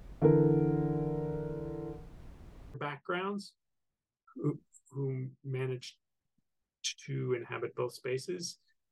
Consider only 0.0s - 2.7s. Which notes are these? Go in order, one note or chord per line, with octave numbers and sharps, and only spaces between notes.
D3 E3 A#4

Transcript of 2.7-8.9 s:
backgrounds who, who managed to inhabit both spaces